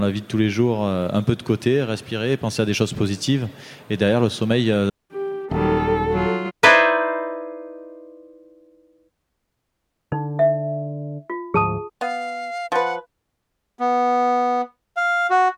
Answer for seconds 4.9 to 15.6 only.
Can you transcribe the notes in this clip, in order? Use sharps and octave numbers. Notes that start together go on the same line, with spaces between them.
G4
D#1 D#3 F#3 G3 A4
F#3 F4
D#4 E4 B4 C5 D5 E5
D3 D#4
E5
F4
D2 G#2 F3 G#4 A5 D#6
B3 F5
F3 B4 F#5
B3
F5
F#4